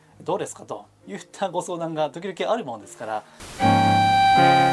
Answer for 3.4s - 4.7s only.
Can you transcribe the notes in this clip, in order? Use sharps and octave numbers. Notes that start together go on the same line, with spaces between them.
G#2 F3 A#3 C#4 G5
C#3 F3 G#3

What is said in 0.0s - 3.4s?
どうですかといったご相談が時々あるものですから